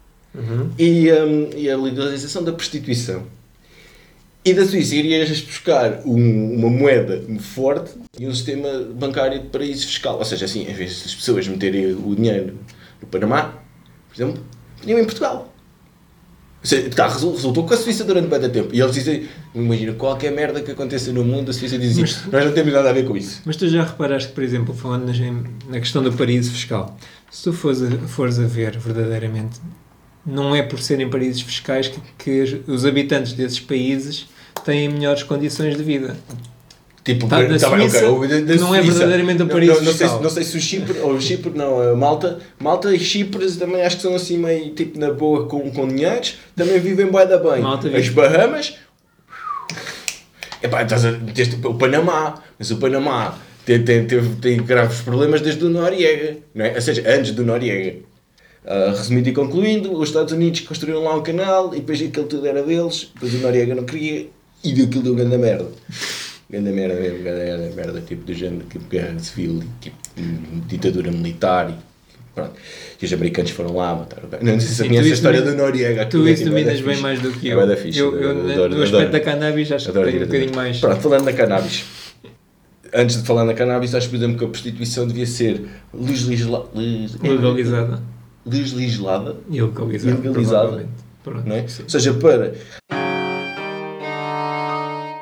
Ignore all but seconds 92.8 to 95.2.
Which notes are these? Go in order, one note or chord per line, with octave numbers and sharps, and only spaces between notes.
G#2 C#3 F#3 G5
D#3 G3
D3 D#4
D#6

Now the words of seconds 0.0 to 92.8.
Uhum. e, hum, e a legalização da prostituição. E da Suíça irias buscar um- uma moeda forte e um sistema bancário de paraíso fiscal. Ou seja, assim, em vez das pessoas meterem o dinheiro no Panamá, por exemplo, tinham em Portugal. Tá, resul- resultou com a Suíça durante muito tempo. E eles dizem, imagina, qualquer merda que aconteça no mundo, a Suíça diz assim, Mas- nós não temos nada a ver com isso. Mas tu já reparaste que, por exemplo, falando na questão do paraíso fiscal, se tu fores a, fores a ver verdadeiramente, não é por serem paraísos fiscais que, que os habitantes desses países têm melhores condições de vida. Tipo, Tá, da tá Suíça, ok, o da- da não é Suíça. verdadeiramente um paraíso não, não sei, não sei se o Chipre, ou o Chipre, não, a Malta, Malta e Chipre também acho que são assim meio tipo na boa com, com dinheiros, também vivem bué da bem. Malta As. Bahamas, epá, estás a, tens, o Panamá, mas o Panamá tem, tem, teve, tem graves problemas desde o Noriega, não é? ou seja, antes do Noriega. Ah, resumindo e concluindo, os Estados Unidos construíram lá um canal e depois aquilo tudo era deles, depois o Noriega não queria e deu grande merda. Grande merda mesmo, grande merda, tipo do género, tipo guerra civil, tipo ditadura militar e pronto. E os americanos foram lá matar o gajo. Não sei se Sim, conhece a história do Noriega. Tu é isso tipo, é dominas da bem mais do que É eu. da fixe, eu, eu, adoro, no aspecto adoro. da cannabis acho que Adoro, tenho um bocadinho mais. Pronto, falando da cannabis. Antes de falar na cannabis, acho, por exemplo, que a prostituição devia ser legisla, Legalizada. legislada, E legalizada. Legalizada. provavelmente. Pronto. é? Ou seja, para.